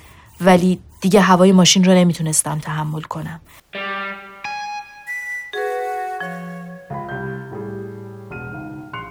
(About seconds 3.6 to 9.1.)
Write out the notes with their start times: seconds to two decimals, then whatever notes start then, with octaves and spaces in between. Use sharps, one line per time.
3.75 G3
4.45 G#5
5.08 B6
5.53 F#4 G#4 B4
6.20 F3 C#5
6.90 C#2 F4 B5
7.09 C2 G6
7.51 A2 G3 G#4
8.30 E1 B2 F6 D#7
8.51 C#2 G#2
8.93 A#1 C6 F#6 C#7 F7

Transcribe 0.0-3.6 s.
ولی دیگه هوای ماشین رو نمی‌تونستم تحمل کنم.